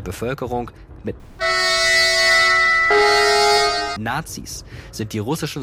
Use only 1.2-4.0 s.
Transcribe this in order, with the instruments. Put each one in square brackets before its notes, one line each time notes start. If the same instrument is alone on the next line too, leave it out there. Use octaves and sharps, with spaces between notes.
[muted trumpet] F#4 [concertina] E5
[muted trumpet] D#4 [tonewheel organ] G#4 F5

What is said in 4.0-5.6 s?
Nazis sind die russischen